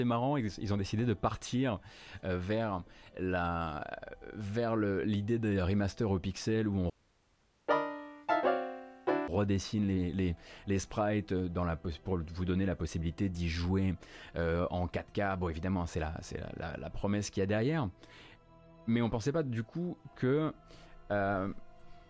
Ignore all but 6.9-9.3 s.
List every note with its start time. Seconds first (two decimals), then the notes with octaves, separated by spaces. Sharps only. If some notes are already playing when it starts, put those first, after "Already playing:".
7.68 D4 A#4 D5 D#5 B5
8.29 D#4 E5 F5 A5
8.43 C4 F#4 C#5 D5 F5
9.07 D4 E4 F#4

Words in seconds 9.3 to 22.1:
redessine les, les, sprites dans la, pour vous donner la possibilité d'y jouer euh, en 4K. Bon, évidemment, c'est la, la, promesse qu'il y a derrière. Mais on pensait pas du coup que euh,